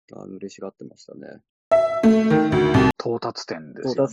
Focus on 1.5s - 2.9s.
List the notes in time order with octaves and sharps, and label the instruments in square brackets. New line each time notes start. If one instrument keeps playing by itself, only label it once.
[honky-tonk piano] E5
A3
D#3
D2
C2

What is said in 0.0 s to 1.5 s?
あの嬉しがってましたね。